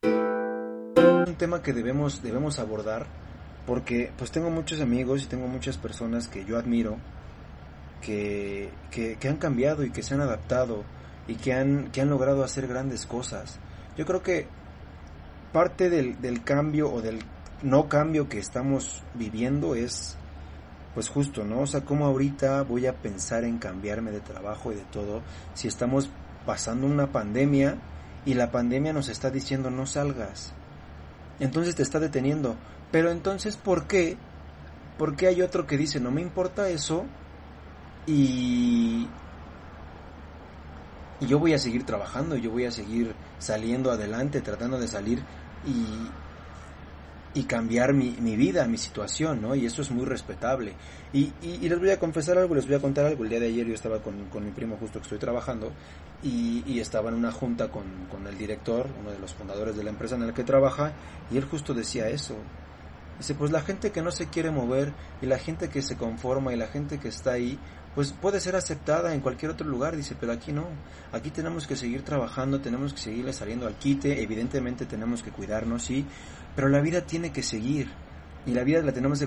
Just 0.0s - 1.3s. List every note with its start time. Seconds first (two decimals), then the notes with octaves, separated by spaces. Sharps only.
0.03 A3 E4 G4 B4
0.96 F3 C4 F4